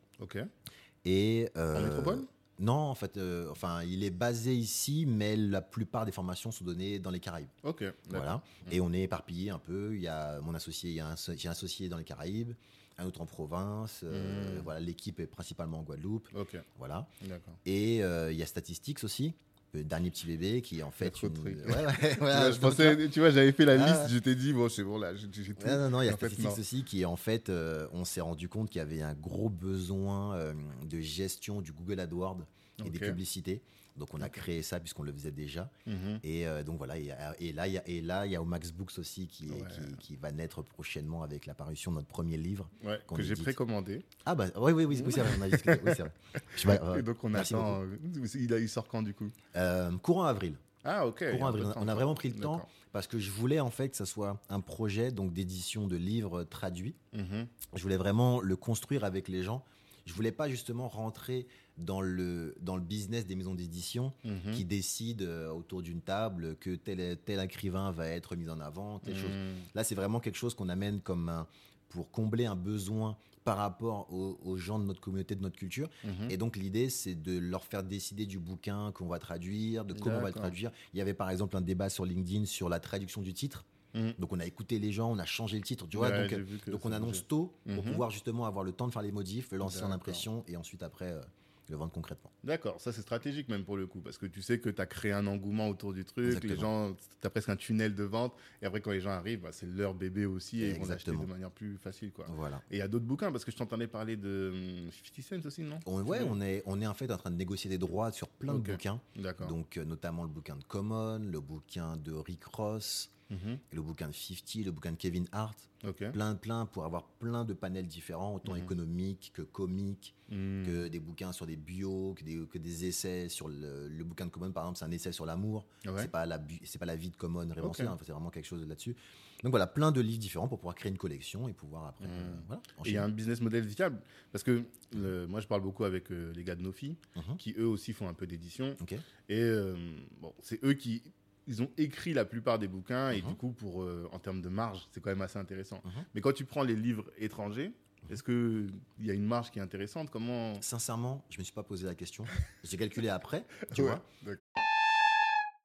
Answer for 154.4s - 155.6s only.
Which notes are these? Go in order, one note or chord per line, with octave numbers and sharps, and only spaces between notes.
G#5 A5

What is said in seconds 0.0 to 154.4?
Ok. Et, En métropole? Non, en fait, euh, enfin, il est basé ici, mais la plupart des formations sont données dans les Caraïbes. Ok. Voilà. Et on est éparpillé un peu. Il y a mon associé, il y a un, j'ai un associé dans les Caraïbes, un autre en province. euh, Mhm. Voilà, l'équipe est principalement en Guadeloupe. Ok, Voilà. d'accord. Et euh, il y a Statistics aussi, dernier petit bébé qui est en fait une. Ouais, ouais, voilà, je pensais, tu vois, j'avais fait la Ah. liste, je t'ai dit, bon, c'est bon, là, j'ai tout. Non, non, non, il y a Statistics aussi qui est en fait, euh, on s'est rendu compte qu'il y avait un gros besoin euh, de gestion du Google AdWords et des publicités. Donc on a créé ça puisqu'on le faisait déjà. Mhm. Et euh, donc voilà, et, et là, il y a, et là, il y a Omax Books aussi qui, Ouais. qui, qui va naître prochainement avec la parution de notre premier livre. Ouais, que j'ai précommandé. Ah bah oui, oui, oui, oui c'est vrai, on a discuté. Oui, c'est vrai. Je vais- ouais, Et donc, on attend. Il, a, il sort quand, du coup? Euh, courant avril. Ah, ok. Courant avril. On a- vraiment pris le temps parce que je voulais en fait que ça soit un projet donc d'édition de livres traduits. Mhm. Je voulais vraiment le construire avec les gens. Je voulais pas justement rentrer dans le, dans le business des maisons d'édition Mhm. qui décident euh, autour d'une table que tel, tel écrivain va être mis en avant, telle chose. Mhm. Là, c'est vraiment quelque chose qu'on amène comme un, pour combler un besoin par rapport aux, aux gens de notre communauté, de notre culture. Mhm. Et donc, l'idée, c'est de leur faire décider du bouquin qu'on va traduire, de comment on va le traduire. Il y avait par exemple un débat sur LinkedIn sur la traduction du titre. Mhm. Donc, on a écouté les gens, on a changé le titre, tu vois. Ouais, donc, on annonce tôt pour pouvoir justement avoir le temps de faire les modifs, le lancer en impression et ensuite après euh, le vendre concrètement. D'accord, ça c'est stratégique même pour le coup, parce que tu sais que tu as créé un engouement autour du truc, Exactement. les gens, tu as presque un tunnel de vente, et après quand les gens arrivent, bah, c'est leur bébé aussi, et ils vont l'acheter Exactement. de manière plus facile. Quoi. Voilà. Et il y a d'autres bouquins, parce que je t'entendais parler de hum, 50 Cent aussi, non? On, ouais, on est, on est en fait en train de négocier des droits sur plein de bouquins. Donc, euh, notamment le bouquin de Common, le bouquin de Rick Ross, Mhm. le bouquin de 50, le bouquin de Kevin Hart. Ok. Plein, plein, pour avoir plein de panels différents, autant Mhm. économiques que comiques, Hmm. que des bouquins sur des bios, que des, que des essais sur le, le bouquin de Common, par exemple, c'est un essai sur l'amour. Ouais. C'est pas la pas la vie de Common Ok. hein, c'est vraiment quelque chose là-dessus. Donc voilà, plein de livres différents pour pouvoir créer une collection et pouvoir après, Mhm. euh, voilà, Et il y a un business model viable, parce que le- moi je parle beaucoup avec euh, les gars de Nofi, Mhm. qui eux aussi font un peu d'édition, et euh, bon, c'est eux qui ils ont écrit la plupart des bouquins et du coup, pour, euh, en termes de marge, c'est quand même assez intéressant. Mhm. Mais quand tu prends les livres étrangers, est-ce qu'il y a une marge qui est intéressante? Comment? Sincèrement, je me suis pas posé la question. J'ai calculé après, tu Ouais, vois.